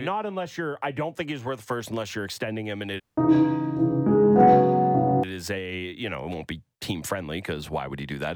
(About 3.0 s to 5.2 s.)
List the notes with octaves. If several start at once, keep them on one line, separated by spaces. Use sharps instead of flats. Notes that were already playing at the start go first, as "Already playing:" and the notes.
C#3 E3 D#4
C#3 E3
G#3
C#3 F#3 B3
C#3 F#3